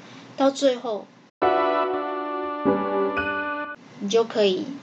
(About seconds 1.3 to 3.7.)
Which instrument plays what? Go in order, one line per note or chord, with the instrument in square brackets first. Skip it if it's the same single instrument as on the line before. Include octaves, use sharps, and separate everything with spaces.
[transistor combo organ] D4 B4 E5 [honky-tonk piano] F4 F#4 F#5
[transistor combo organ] D4
[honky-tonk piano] G3 C#4 B4
F#6 D#7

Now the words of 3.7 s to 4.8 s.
你就可以